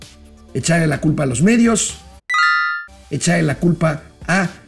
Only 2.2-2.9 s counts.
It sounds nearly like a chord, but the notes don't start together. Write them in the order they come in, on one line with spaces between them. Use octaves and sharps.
B6 D#6 F6 A6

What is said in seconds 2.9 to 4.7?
echarle la culpa a